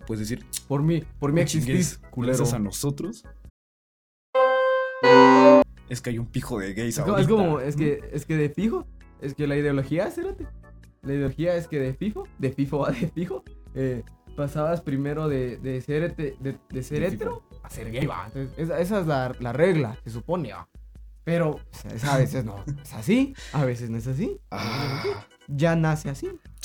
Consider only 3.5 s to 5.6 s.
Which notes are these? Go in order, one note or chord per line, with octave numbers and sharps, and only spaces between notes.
C5
C3 B4
D4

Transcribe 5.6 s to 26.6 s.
es que hay un pijo de gays Es ahorita. es como- es que, es que de fijo, es que la ideología, cerote, la ideología es que de fijo, de fifo va de fijo, eh, pasabas primero de, de ser, de, de ser hetero a ser gay, va. Entonces, esa, esa es la, la regla, se supone, va. Pero a veces no es así, a veces no es así. Ah, Ya nace así.